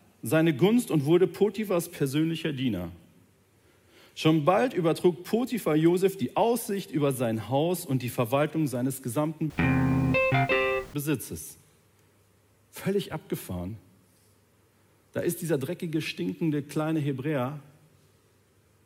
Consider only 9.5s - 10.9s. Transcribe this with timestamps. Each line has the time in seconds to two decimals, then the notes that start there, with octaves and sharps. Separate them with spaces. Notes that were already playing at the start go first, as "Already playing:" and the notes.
9.59 E2 C3
10.14 C5
10.32 C3 F5
10.49 G4 C5